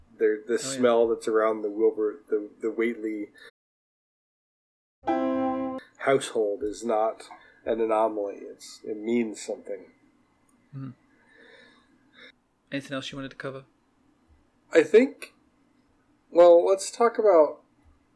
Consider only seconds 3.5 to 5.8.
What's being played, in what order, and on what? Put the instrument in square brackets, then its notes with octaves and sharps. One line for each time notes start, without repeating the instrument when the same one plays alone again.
[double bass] C4 [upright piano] E4 G5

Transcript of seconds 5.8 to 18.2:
household is not an anomaly. It's it means something. Anything else you wanted to cover? I think. Well, let's talk about.